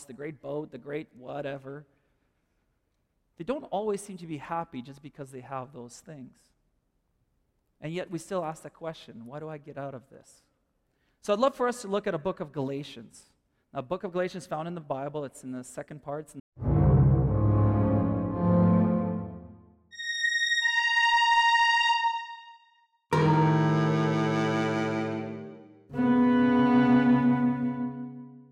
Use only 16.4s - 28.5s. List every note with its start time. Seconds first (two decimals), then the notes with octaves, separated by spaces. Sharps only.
16.60 F#1 C2 D3
17.21 A1 F2 G#2 F3 C#4
18.32 E2 G#2 F3 A3
19.90 A#6
20.60 A#5
23.13 A2 D#3 G3 A#4
25.92 C#3 B3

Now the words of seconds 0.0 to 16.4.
the great boat, the great whatever, they don't always seem to be happy just because they have those things. And yet we still ask that question what do I get out of this? So I'd love for us to look at a book of Galatians. Now, book of Galatians found in the Bible, it's in the second part, it's in